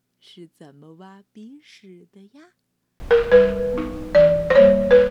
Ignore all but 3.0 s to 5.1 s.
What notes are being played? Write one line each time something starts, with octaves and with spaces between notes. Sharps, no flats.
A#4
G3 B4
B3 D#4
E3 D5
C5
G3 A#3 C#5
B4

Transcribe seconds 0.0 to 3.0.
是怎么挖鼻屎的呀？